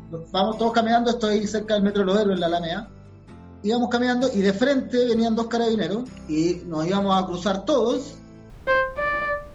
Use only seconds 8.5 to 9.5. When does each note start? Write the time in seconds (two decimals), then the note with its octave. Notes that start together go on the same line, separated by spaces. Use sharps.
8.68 C5
8.98 D5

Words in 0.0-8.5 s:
vamos todos caminando, estoy cerca del Metro Lodero en la Alameda, íbamos caminando y de frente venían dos carabineros y nos íbamos a cruzar todos